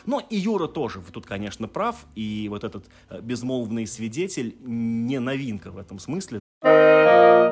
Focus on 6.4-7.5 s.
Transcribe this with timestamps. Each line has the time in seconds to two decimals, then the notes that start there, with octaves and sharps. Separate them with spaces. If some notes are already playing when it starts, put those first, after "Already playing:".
6.64 D#3 C4 D#4 A#4 D#5
7.04 A#2 F3 A#3